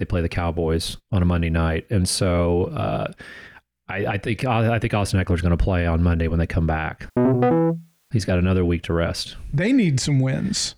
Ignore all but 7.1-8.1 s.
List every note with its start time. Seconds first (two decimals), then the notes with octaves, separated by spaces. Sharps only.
7.17 B2
7.25 C3
7.34 B2
7.42 B3
7.51 E3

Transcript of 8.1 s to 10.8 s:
He's got another week to rest. They need some wins.